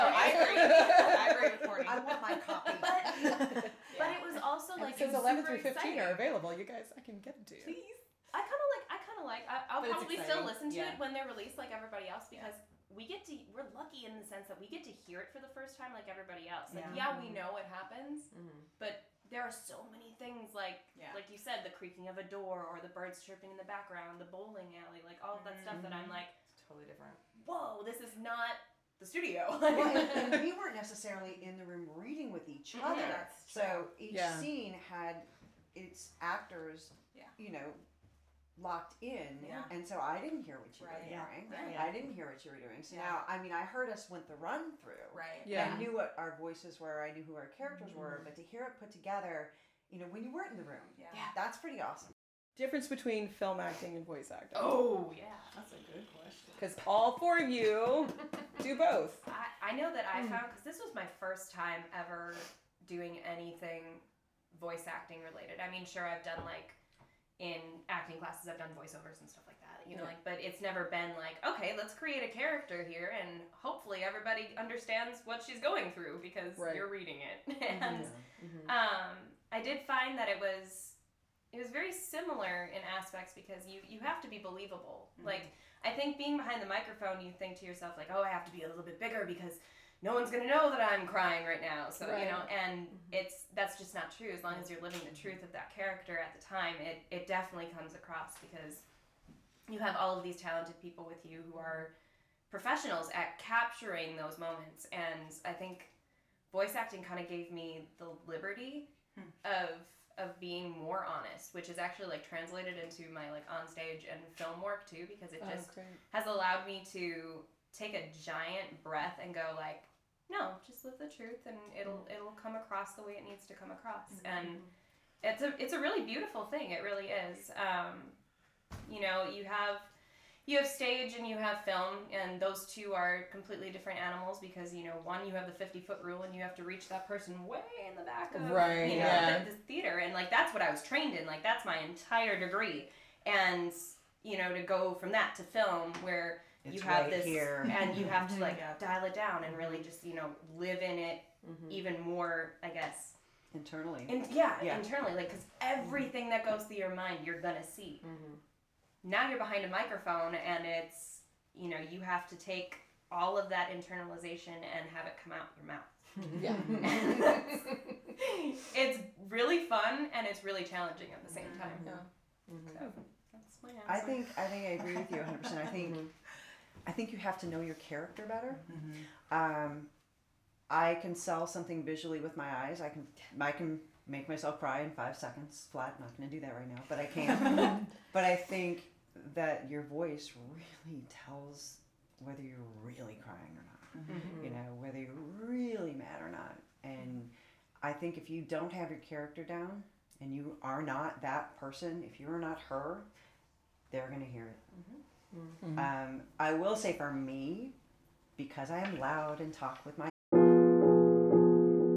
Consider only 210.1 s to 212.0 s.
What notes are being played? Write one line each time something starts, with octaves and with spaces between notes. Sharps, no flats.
F3 B3 F4 G#4
F3 B3 F4 G#4
F3 B3 F4 G#4
F3 B3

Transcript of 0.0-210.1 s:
Sorry. I agree. I agree with Courtney. I want my copy. But, but it was also like it Since was 11 through 15 exciting. are available, you guys, I can get it to you. Please. I kind of like. I kind of like. I, I'll But probably still listen to Yeah. it when they're released, like everybody else, because we get to. We're lucky in the sense that we get to hear it for the first time, like everybody else. Like, Yeah. yeah, we mm-hmm. know what happens, mm-hmm. but there are so many things, like Yeah. like you said, the creaking of a door or the birds chirping in the background, the bowling alley, like all of that stuff that I'm mm. like, totally different. whoa, this is not the studio. well, and, and we weren't necessarily in the room reading with each other. That's so each Yeah. scene had its actors, Yeah. you know, locked in. Yeah. And so I didn't hear what you Right. were Yeah. doing. Right. I didn't hear what you were doing. So Yeah. now, I mean, I heard us went the run through. right. Yeah. I knew what our voices were. I knew who our characters Mm-hmm. were. But to hear it put together, you know, when you weren't in the room, Yeah. that's pretty awesome. Difference between film acting and voice acting. oh yeah. That's a good question. Because all four of you do both. I, I know that I found because this was my first time ever doing anything voice acting related. I mean, sure, I've done like in acting classes, I've done voiceovers and stuff like that, you know, Yeah. like, but it's never been like, okay, let's create a character here and hopefully everybody understands what she's going through because Right. you're reading it. Mm-hmm. and mm-hmm. um, I did find that it was it was very similar in aspects because you you have to be believable. Mm-hmm. Like I think being behind the microphone, you think to yourself like, oh, I have to be a little bit bigger because no one's gonna know that I'm crying right now. So you know, Right. and mm-hmm. it's that's just not true. As long as you're living the mm-hmm. truth of that character at the time, it it definitely comes across because you have all of these talented people with you who are professionals at capturing those moments and i think voice acting kind of gave me the liberty hmm. of of being more honest which is actually like translated into my like on stage and film work too because it Oh, just has allowed me to take a giant breath and go like no just live the truth and it'll it'll come across the way it needs to come across. And it's a it's a really beautiful thing. It really is. Um, you know you have you have stage and you have film and those two are completely different animals because you know one you have the 50 foot rule and you have to reach that person way in the back of Right, you know yeah. the, the theater. And like that's what i was trained in. Like that's my entire degree. And you know to go from that to film where you have right this here. and you have to like Yeah. dial it down and really just you know live in it mm-hmm. even more i guess Internally. and yeah, Yeah. internally, like because everything that goes through your mind, you're gonna see. Mm-hmm. now you're behind a microphone and it's you know you have to take all of that internalization and have it come out your mouth Yeah. it's really fun and it's really challenging at the same mm-hmm. time Yeah. so that's my answer I think I think I agree with you 100. percent I think I think you have to know your character better. Mm-hmm. Um, I can sell something visually with my eyes. I can I can make myself cry in five seconds flat. I'm Not going to do that right now, but I can. but I think that your voice really tells whether you're really crying or not. Mm-hmm. Mm-hmm. You know whether you're really mad or not. And I think if you don't have your character down and you are not that person, if you are not her, they're gonna hear it. Um, I will say for me, because I am loud and talk with my